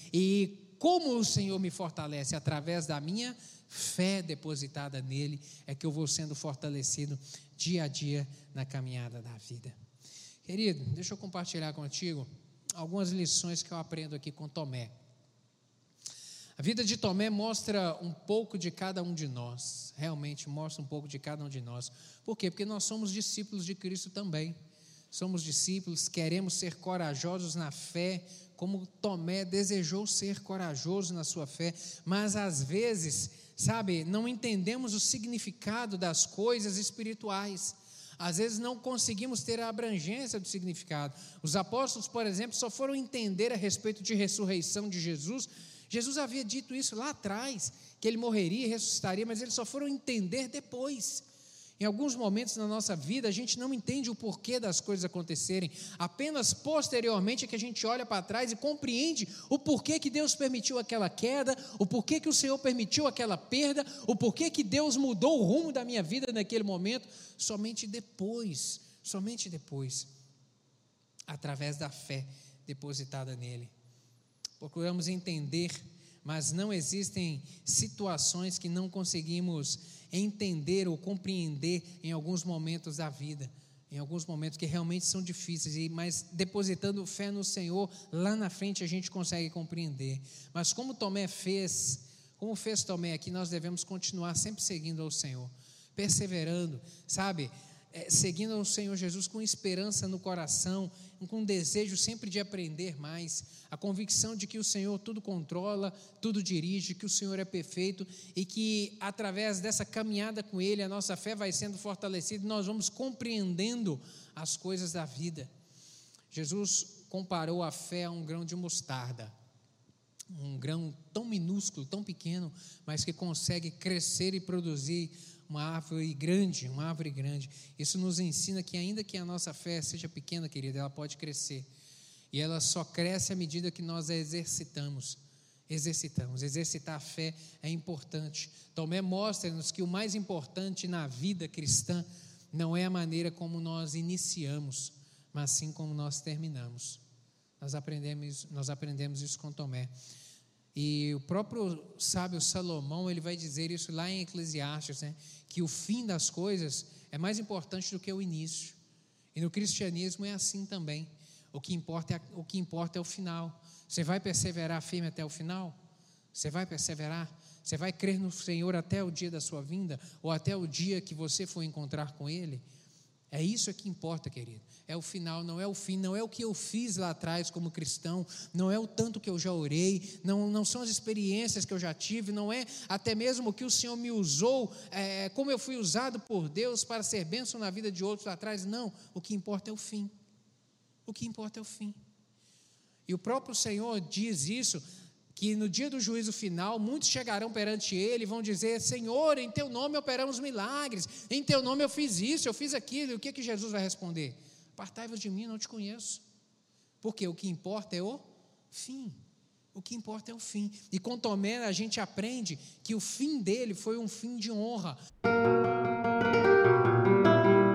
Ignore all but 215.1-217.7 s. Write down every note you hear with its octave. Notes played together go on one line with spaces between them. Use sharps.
A#3 A#4
B2
A#3
A#3
A#3
A#3 B4
A#4
A#3 G4
B2
A#2
G3
A#2 E4
G3